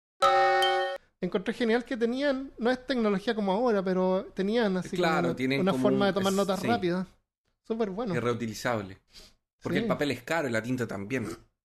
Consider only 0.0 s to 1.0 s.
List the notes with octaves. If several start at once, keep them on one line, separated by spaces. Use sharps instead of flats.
F#4 C#5 G5 D#6 E6
G7